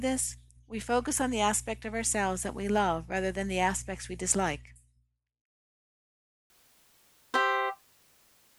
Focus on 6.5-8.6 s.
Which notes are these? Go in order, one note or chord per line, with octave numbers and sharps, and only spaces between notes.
G4 C5 E5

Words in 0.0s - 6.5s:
this? We focus on the aspect of ourselves that we love rather than the aspects we dislike.